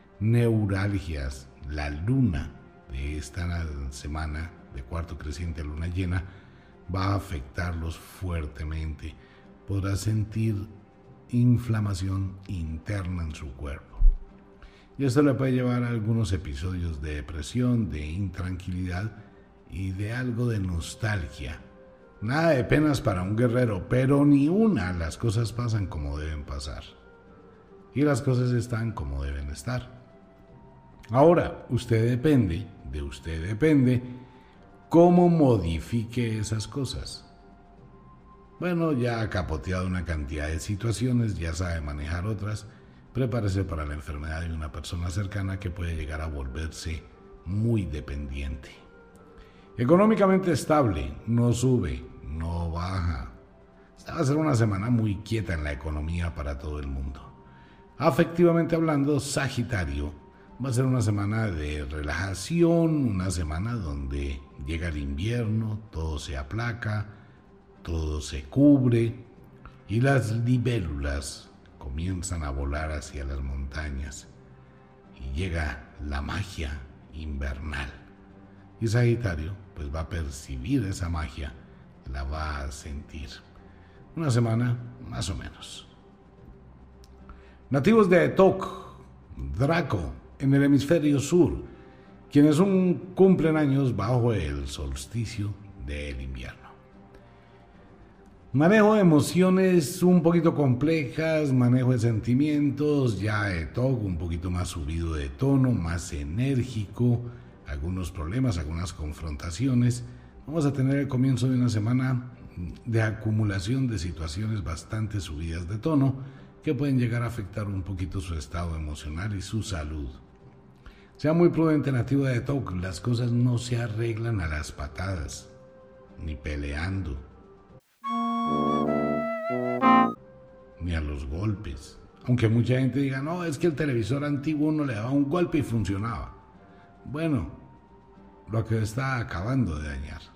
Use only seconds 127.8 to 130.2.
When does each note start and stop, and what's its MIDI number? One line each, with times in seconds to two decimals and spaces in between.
128.04 129.47 58
128.04 128.85 85
128.47 129.18 38
128.87 129.77 76
129.50 129.81 47
129.82 130.09 34
129.82 130.06 58
129.82 130.02 60
129.82 130.11 87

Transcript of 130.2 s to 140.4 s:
ni a los golpes. Aunque mucha gente diga, no, es que el televisor antiguo uno le daba un golpe y funcionaba. Bueno, lo que está acabando de dañar.